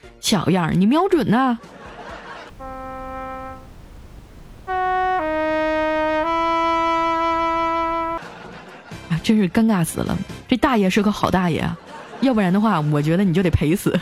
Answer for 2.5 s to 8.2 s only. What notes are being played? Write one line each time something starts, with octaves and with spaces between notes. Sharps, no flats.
C4
F#4
D#4
E4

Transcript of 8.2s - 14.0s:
啊，真是尴尬死了。这大爷是个好大爷啊，要不然的话，我觉得你就得赔死。